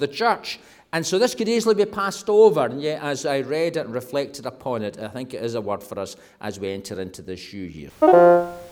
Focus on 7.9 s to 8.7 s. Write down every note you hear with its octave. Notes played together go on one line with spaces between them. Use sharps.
D#4
F#4
F3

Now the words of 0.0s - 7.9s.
the church. And so this could easily be passed over. And yet, as I read it and reflected upon it, I think it is a word for us as we enter into this new year.